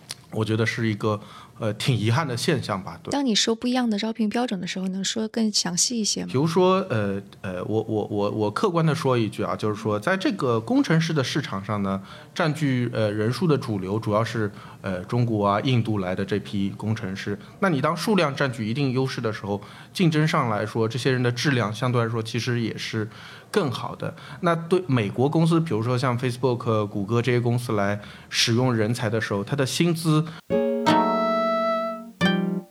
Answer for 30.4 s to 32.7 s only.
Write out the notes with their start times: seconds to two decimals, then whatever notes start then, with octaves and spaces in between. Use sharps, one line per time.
30.50 A#3 G#4 C#5
30.86 F#3 A3 D#4 E5
32.21 F3 G3 D#4 D5 G5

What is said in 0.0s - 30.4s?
我觉得是一个。呃，挺遗憾的现象吧。当你说不一样的招聘标准的时候，能说更详细一些吗？比如说，呃呃，我我我我客观的说一句啊，就是说，在这个工程师的市场上呢，占据呃人数的主流主要是呃中国啊、印度来的这批工程师。那你当数量占据一定优势的时候，竞争上来说，这些人的质量相对来说其实也是更好的。那对美国公司，比如说像 Facebook、谷歌这些公司来使用人才的时候，他的薪资